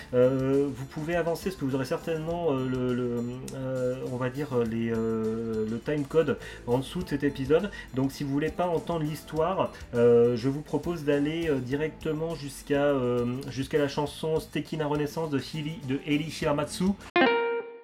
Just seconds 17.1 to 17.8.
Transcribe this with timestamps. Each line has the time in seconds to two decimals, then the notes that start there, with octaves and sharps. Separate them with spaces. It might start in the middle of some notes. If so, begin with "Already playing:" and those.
17.16 F4
17.21 C4
17.26 A#4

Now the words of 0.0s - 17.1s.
euh, vous pouvez avancer parce que vous aurez certainement euh, le, le, euh, on va dire les, euh, le timecode en dessous de cet épisode. Donc, si vous voulez pas entendre l'histoire, euh, je vous propose d'aller directement jusqu'à euh, jusqu'à la chanson Stekina Renaissance de, Hili, de Eli Shiramatsu,